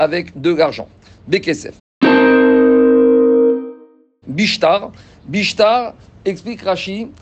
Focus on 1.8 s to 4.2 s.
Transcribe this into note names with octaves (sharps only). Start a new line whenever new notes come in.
C4 D#4 G4 A#4 C5 A5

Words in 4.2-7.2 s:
Bishtar. Bishtar, explique Rashi,